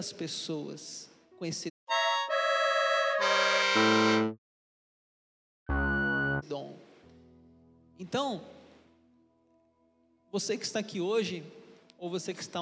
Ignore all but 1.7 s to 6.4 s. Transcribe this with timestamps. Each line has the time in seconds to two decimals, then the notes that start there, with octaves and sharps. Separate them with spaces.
1.90 C#5 E5 A#5
2.29 C#5 D#5 E5
3.21 G3 A#4 C5
3.76 A2
5.69 C#2 F#6